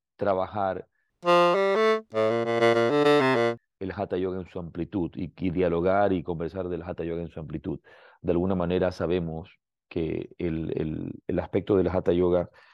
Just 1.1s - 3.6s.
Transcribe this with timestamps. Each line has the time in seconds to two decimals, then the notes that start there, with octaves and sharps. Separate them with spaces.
1.25 F3
1.55 G3
1.76 A3
2.15 A2
2.30 A#2
2.45 A#2
2.60 A#2
2.75 A#2
2.90 D3
3.05 D3
3.21 C3
3.36 A#2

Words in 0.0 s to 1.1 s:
trabajar